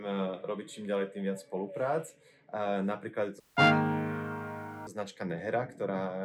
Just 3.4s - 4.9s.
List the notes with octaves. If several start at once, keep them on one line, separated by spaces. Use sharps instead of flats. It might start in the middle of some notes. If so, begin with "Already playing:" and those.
G#2 D#3 A#3 F5